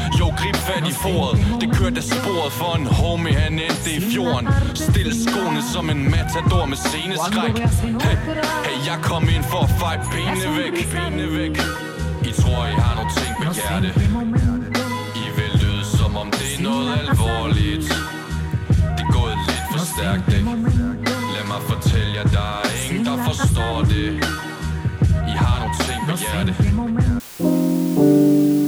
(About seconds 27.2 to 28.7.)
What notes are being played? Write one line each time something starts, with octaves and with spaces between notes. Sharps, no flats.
F3 C4 D#4
D3 G3 D4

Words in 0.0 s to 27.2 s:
Jo grib fat i foret. Det kørte sporet for en homie. Han endte i fjorden. Stil skoene som en matador med sceneskræk Hey, hey jeg kom ind for at feje benene væk Benene væk. I tror I har nogle ting en hjerte. I vil lyde som om det er noget alvorligt. Det er gået lidt for stærkt, ikke? Lad mig fortælle jer, der er ingen, der forstår det I har nogle ting på hjerte.